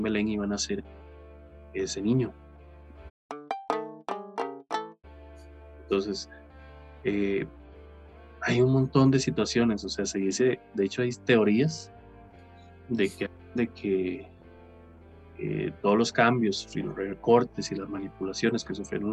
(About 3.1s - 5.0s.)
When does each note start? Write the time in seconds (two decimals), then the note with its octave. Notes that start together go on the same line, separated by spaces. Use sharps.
3.31 D3
3.51 G5
3.70 D#3 A3
4.08 G3 G#3
4.38 C#3 G4 A#4
4.71 E3 A3 A4